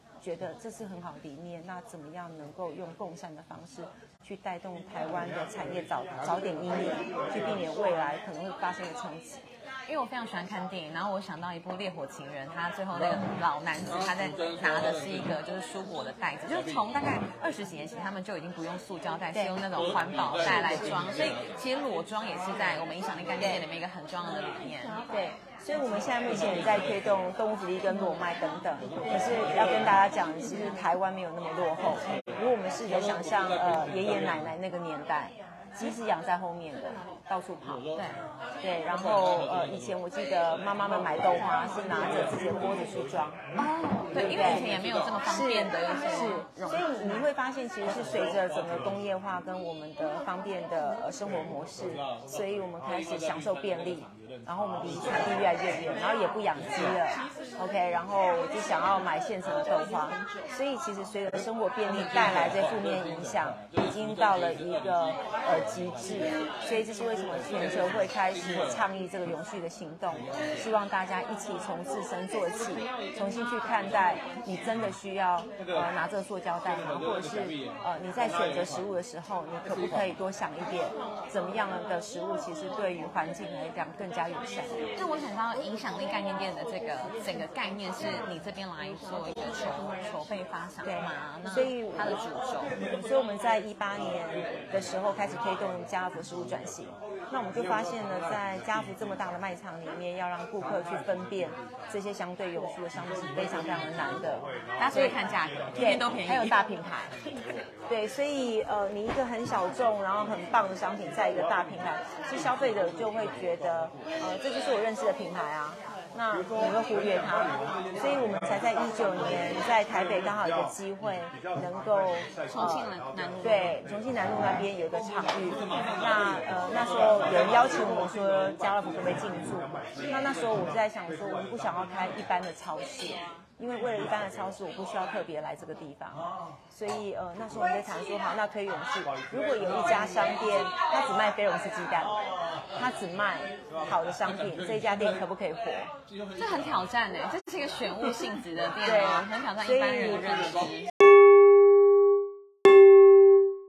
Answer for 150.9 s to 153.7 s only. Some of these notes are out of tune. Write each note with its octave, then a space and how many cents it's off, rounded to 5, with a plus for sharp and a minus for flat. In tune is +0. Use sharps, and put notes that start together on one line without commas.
G4 +40
G4 +0